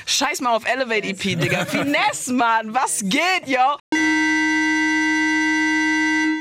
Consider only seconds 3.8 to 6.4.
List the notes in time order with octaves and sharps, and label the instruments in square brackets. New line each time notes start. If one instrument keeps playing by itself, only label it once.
[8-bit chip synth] D#4 B6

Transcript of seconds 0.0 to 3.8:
Scheiß mal auf Elevate EP, Digga. Finesse, Mann, was geht, yo?